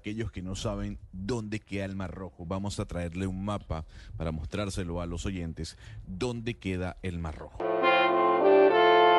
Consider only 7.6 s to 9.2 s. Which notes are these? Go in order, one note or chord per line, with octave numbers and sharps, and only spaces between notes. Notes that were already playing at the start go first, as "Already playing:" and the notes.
Already playing: A2 F3 A3
C4 F4
C4 F4
D4 G4
A2 F3 A3 F4 A4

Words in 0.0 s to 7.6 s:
aquellos que no saben dónde queda el Mar Rojo, vamos a traerle un mapa para mostrárselo a los oyentes, dónde queda el Mar Rojo.